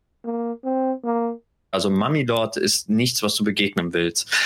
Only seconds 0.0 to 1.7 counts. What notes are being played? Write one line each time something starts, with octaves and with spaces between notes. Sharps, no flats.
A#3
C4
A#3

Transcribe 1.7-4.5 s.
Also Mummy dort ist nichts, was du begegnen willst.